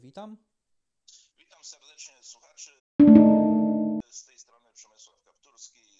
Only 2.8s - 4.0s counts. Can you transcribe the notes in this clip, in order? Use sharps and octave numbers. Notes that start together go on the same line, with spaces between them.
D4
A3
D#4